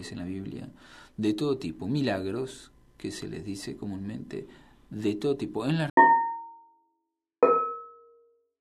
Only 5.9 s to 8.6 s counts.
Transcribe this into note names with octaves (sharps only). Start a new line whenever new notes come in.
E4
A#4